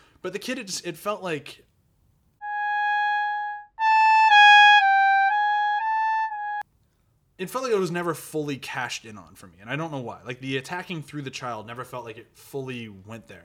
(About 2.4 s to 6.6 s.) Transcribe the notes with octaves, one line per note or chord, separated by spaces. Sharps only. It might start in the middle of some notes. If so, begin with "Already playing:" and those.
Already playing: G#5
A5
G#5
G5
G#5
A5
G#5